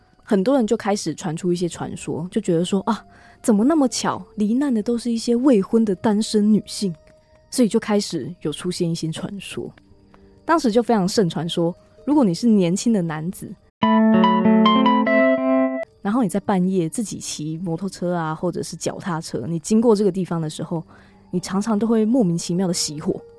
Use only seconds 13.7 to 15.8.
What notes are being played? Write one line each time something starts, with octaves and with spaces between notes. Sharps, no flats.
A3 B5
F#3
B5
A3
C6
C4
B5
C4 E5
C4